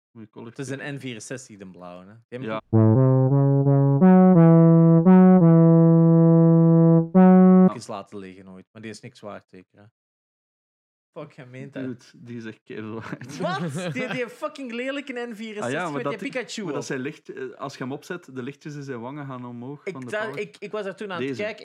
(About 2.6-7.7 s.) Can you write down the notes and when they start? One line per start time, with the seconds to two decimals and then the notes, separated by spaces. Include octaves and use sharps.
2.73 A2
2.95 C3
3.30 C#3
3.65 C#3
4.01 F#3
4.35 E3
5.05 F#3
5.41 E3
7.14 F#3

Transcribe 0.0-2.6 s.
Het is een N64, de blauwe. Hè. Die heb ik Ja.